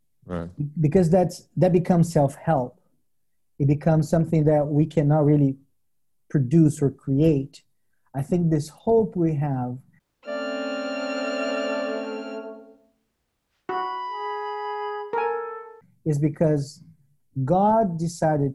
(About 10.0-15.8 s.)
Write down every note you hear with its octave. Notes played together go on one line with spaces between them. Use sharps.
A3 C4 C#4 D5 F6
F#4 B5
G#4
A4 A#4 G#5